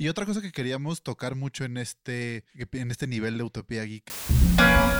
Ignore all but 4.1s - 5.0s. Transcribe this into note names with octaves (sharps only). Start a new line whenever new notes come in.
C#2 B2
F3 C4
A#3 C#4 B4
B3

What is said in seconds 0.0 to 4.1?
Y otra cosa que queríamos tocar mucho en este, en este nivel de Utopía Geek